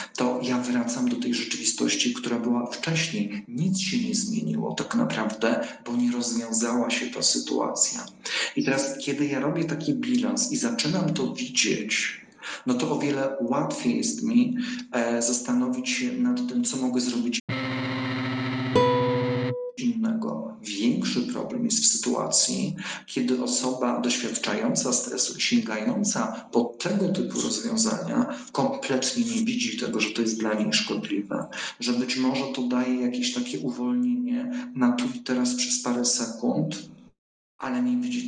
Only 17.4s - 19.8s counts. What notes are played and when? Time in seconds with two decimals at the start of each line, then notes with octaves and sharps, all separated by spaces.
17.50 B2 C4
18.75 B4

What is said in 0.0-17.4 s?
to ja wracam do tej rzeczywistości, która była wcześniej. Nic się nie zmieniło tak naprawdę, bo nie rozwiązała się ta sytuacja. I teraz, kiedy ja robię taki bilans i zaczynam to widzieć, no to o wiele łatwiej jest mi e, zastanowić się nad tym, co mogę zrobić